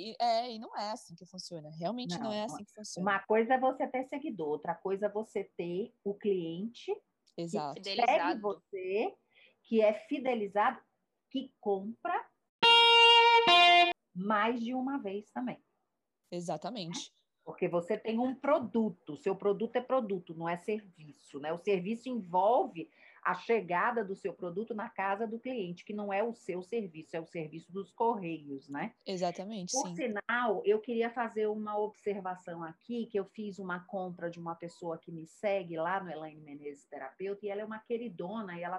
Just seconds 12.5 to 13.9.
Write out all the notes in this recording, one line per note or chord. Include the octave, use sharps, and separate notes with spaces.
A#4
F4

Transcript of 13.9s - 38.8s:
mais de uma vez também. Exatamente. Porque você tem um produto, seu produto é produto, não é serviço, né? O serviço envolve a chegada do seu produto na casa do cliente, que não é o seu serviço, é o serviço dos correios, né? Exatamente, Por sim. sinal, eu queria fazer uma observação aqui, que eu fiz uma compra de uma pessoa que me segue lá no Elaine Menezes Terapeuta, e ela é uma queridona, e ela